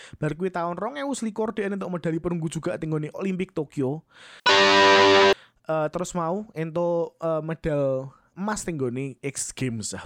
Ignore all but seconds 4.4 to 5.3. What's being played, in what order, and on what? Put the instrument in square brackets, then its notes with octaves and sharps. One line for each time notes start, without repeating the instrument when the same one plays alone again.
[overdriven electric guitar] G3 B4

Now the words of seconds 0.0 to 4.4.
Bar kuwi tahun 2021 DN untuk medali perunggu juga tinggoni Olympic Tokyo.